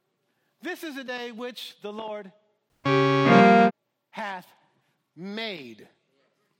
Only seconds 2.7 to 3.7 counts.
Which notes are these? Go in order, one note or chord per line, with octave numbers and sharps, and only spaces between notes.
C#3 C#4 G4
F3 G3 A#3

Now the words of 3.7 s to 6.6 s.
hath made.